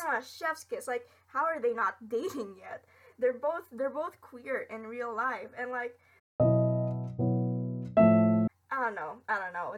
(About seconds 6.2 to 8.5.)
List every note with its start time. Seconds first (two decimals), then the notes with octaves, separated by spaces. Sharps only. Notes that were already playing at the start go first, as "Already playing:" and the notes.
6.40 B2 F#3 B3 E4 D#5
7.18 B2 F#3 B3 E4
7.97 A2 F3 A3 E5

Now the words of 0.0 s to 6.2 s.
chef's kiss. Like, how are they not dating yet? They're both they're both queer in real life, and like,